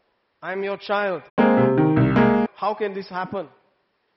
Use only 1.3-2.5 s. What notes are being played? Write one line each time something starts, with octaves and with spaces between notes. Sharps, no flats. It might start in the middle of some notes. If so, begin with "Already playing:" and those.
G#3 A#3 C4
C3
D#3
C2
G#3 A#3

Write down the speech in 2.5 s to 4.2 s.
How can this happen?